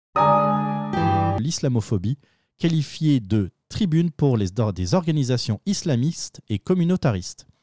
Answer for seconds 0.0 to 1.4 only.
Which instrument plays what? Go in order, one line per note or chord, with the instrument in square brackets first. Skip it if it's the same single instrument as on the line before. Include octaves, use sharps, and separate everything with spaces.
[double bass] D3 G#3 [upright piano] D5 [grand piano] G#5 A#5 D#6
[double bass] G2 [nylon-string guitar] E3 G4